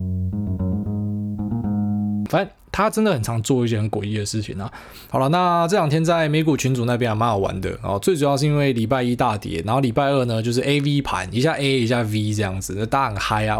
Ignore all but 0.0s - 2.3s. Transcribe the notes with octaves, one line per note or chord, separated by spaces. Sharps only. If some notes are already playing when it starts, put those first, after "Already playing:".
Already playing: F#2
G#2
F#2
F#2
G#2
G#2
G#2
A#2
G#2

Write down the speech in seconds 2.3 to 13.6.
反正。他真的很常做一些很诡异的事情啊！好了，那这两天在美股群组那边还蛮好玩的哦。最主要是因为礼拜一大跌，然后礼拜二呢就是 A V 盘，一下 A 一下 V 这样子，大家很嗨啊！